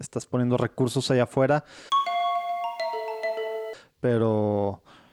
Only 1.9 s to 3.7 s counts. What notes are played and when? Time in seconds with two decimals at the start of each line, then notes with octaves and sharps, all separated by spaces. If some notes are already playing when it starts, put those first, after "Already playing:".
1.92 C#6
2.06 F5
2.20 F5
2.36 F5
2.49 F5
2.64 A#5
2.80 E5
2.93 A4
3.08 A5
3.23 E5
3.37 A4
3.52 A4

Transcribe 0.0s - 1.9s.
estás poniendo recursos allá afuera,